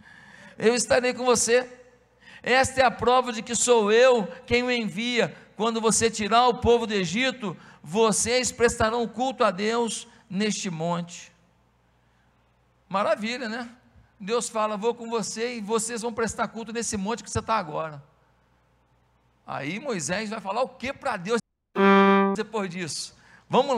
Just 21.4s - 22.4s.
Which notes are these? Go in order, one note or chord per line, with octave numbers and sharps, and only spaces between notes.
G3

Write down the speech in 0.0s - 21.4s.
Eu estarei com você. Esta é a prova de que sou eu quem o envia. Quando você tirar o povo do Egito, vocês prestarão culto a Deus neste monte. Maravilha, né? Deus fala: Vou com você e vocês vão prestar culto nesse monte que você está agora. Aí Moisés vai falar o que para Deus